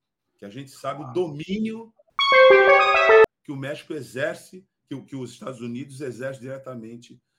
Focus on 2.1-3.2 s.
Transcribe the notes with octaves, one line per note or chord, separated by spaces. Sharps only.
C#6
C5
G4
C#5
D#6
E5
A4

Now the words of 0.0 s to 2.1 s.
que a gente sabe o domínio